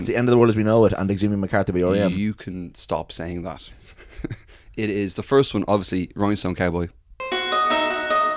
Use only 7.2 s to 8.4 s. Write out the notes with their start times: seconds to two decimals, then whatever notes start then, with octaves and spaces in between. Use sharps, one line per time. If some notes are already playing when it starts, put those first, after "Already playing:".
Already playing: C5
7.32 F#4
7.52 D#5
7.70 D#4 E5
7.90 F#4
8.10 D#5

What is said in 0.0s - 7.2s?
It's the end of the world as we know it, and Exhuming McCarthy by R.E.M. You can stop saying that. it is the first one, obviously, Rhinestone Cowboy,